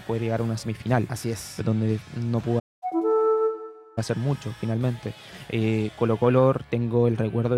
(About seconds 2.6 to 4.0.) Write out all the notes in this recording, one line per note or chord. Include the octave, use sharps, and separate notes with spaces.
F#5
E4
A4